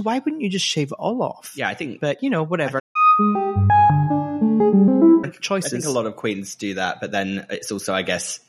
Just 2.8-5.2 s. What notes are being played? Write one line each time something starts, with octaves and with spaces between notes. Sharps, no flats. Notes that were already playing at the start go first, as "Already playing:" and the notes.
D#6
G#3
G4
G2
G#5
D3
D4
A3
G#4
G3
C4
E4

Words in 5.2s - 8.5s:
I think, choices. I think a lot of queens do that, but then it's also, I guess,